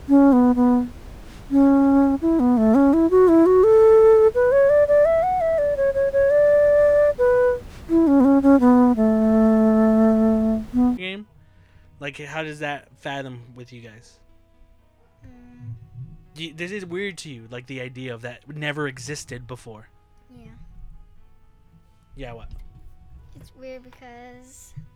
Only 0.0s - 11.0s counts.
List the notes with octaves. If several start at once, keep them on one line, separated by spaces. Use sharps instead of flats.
C#4
B3
B3
C#4
E4
B3
A3
C#4
E4
F#4
E4
F#4
A4
B4
C#5
D5
D5
E5
F#5
E5
D5
C#5
C#5
C#5
D5
B4
E4
C#4
B3
C#4
C#4
B3
A3
B3